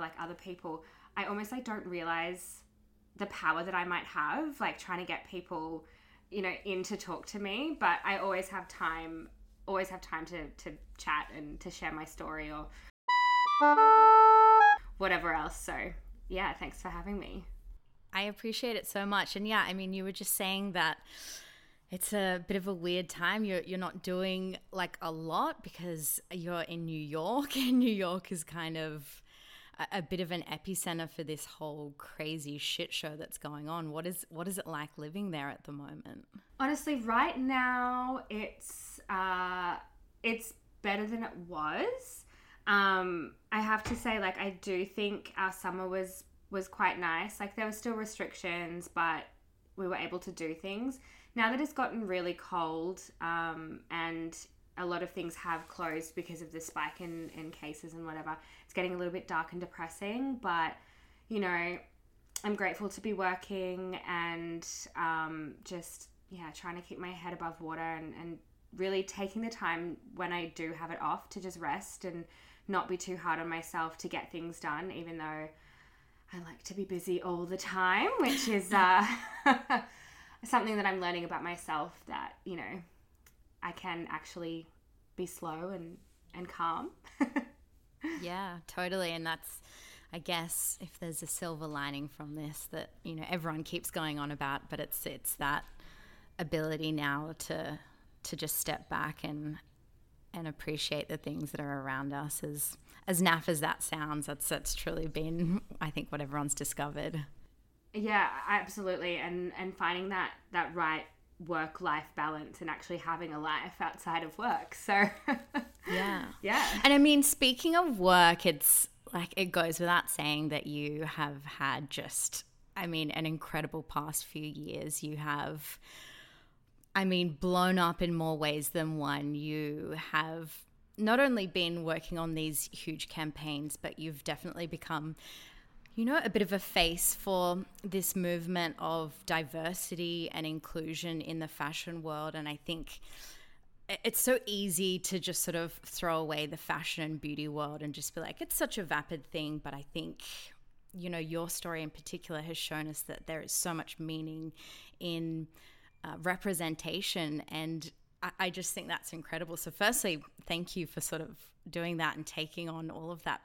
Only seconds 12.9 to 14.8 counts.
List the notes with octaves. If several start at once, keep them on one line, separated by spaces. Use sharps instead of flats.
B5
D6
D4
A4
G#5